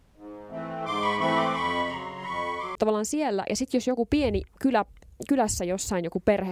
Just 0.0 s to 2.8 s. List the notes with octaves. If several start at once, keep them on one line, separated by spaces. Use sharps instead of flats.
G#2
E3 A3 C4
G#2 C6 D6
B5 C#6
E3 A3 C4 B5 C#6
C6 D6
F2 B5 C#6
C#3 F#3 A#5 C6
F2 B5 C#6
F#3 C6 D6